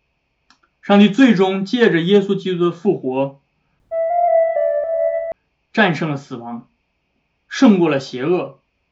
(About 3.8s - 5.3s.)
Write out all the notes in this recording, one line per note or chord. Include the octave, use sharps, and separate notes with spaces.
E5
F5
F5
E5
D5
E5
E5
E5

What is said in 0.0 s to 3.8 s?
上帝最终借着耶稣基督的复活，